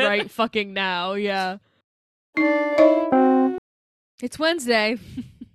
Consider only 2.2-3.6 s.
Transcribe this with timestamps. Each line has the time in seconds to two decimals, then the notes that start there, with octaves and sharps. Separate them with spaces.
2.37 D4 D#4 D5 C7
2.78 D#4 E4 C#5 D#5
3.12 C4 F#4